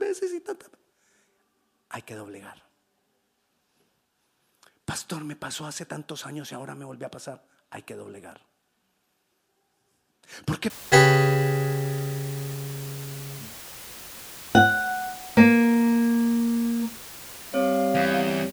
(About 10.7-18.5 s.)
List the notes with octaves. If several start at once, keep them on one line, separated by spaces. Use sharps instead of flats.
C#3 G4 G#4 B4 B5 C#6
F#5
A#3
G3 C4 C#5 F5
E2